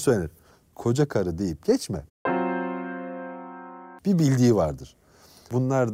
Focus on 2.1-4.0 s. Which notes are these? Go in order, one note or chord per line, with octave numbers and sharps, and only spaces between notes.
F#3 C4 F4 C5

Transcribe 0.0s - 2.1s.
söylenir. Koca karı deyip geçme